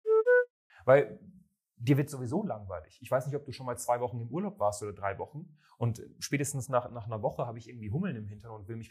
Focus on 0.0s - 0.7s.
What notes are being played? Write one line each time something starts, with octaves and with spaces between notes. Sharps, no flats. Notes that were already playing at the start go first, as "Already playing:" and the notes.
A4
B4